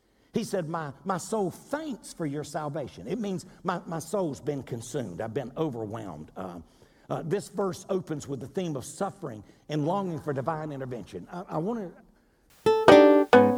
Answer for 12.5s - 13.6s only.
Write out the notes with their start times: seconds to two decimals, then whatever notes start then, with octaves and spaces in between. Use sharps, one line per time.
12.66 A4
12.88 D4 D#4 F#4 G4 D5
13.33 G#2 B3 C#4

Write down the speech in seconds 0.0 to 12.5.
He said, My, my soul faints for your salvation. It means my, my soul's been consumed. I've been overwhelmed. Uh, Uh, this verse opens with the theme of suffering and longing for divine intervention. I, I want to,